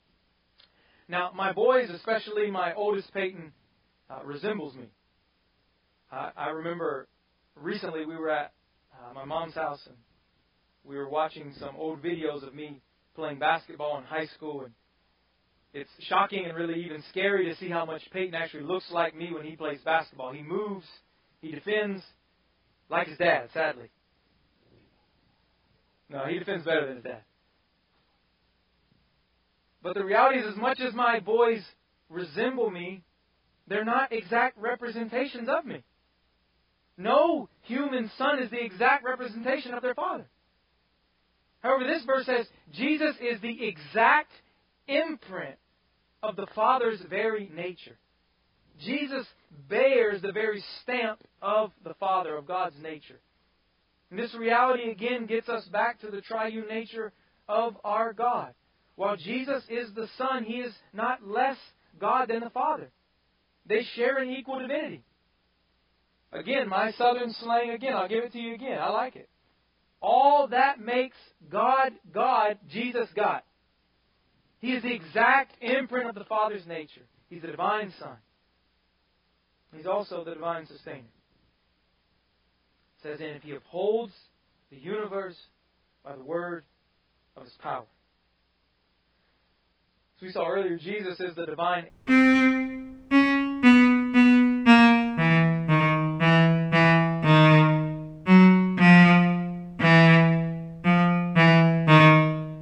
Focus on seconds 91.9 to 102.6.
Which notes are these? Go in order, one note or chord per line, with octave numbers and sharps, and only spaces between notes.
C4
C#4
B3
B3
A#3
E3
D#3
E3
E3
D#3
F#3
F3
E3
F3
E3
D#3